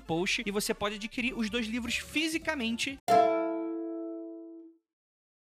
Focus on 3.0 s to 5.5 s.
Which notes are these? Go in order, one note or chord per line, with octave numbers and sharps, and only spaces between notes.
E4 A4 F5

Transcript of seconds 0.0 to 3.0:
post e você pode adquirir os dois livros fisicamente,